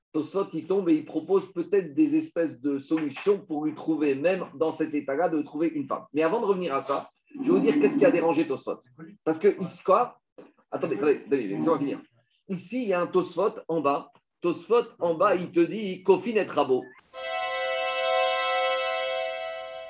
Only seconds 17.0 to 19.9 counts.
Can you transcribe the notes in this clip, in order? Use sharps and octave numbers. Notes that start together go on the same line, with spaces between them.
C5 E5 F#5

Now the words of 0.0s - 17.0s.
Tosfot, il tombe et il propose peut-être des espèces de solutions pour lui trouver, même dans cet état-là, de trouver une femme. Mais avant de revenir à ça, je vais vous dire qu'est-ce qui a dérangé Tosfot. Parce que quoi Attendez, attendez, laissez-moi finir. Ici, il y a un Tosfot en bas. Tosfot en bas, il te dit Kofin et Rabo.